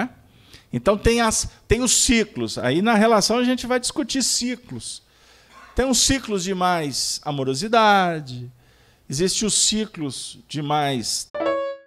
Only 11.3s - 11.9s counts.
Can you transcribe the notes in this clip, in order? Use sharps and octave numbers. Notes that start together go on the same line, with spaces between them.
D5
E4
C#5